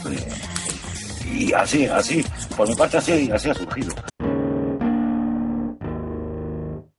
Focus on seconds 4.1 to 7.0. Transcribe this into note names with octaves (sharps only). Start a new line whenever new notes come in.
D#2 G#2 C#3
D1 A#3 D4
G#1 D#2